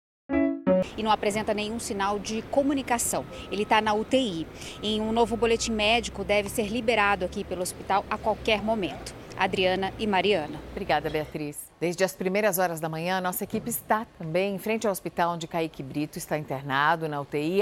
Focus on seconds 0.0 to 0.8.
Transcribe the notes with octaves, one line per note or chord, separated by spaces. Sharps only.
C#4 E4
F#3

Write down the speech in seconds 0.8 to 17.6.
e não apresenta nenhum sinal de comunicação. Ele está na UTI. Em um novo boletim médico deve ser liberado aqui pelo hospital a qualquer momento. Adriana e Mariana. Obrigada, Beatriz. Desde as primeiras horas da manhã, nossa equipe está também em frente ao hospital onde Kaique Brito está internado na UTI.